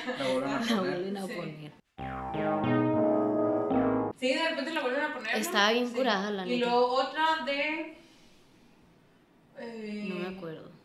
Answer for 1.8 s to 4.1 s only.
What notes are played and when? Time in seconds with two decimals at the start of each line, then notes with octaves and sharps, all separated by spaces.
1.98 C2 G5
2.34 A2 D#3 G#3
2.64 B2 D#4 G#4
2.93 C#2 A#2 G#3 A3
3.34 E2 A2
3.70 A1 D#3 E3 A#3 C4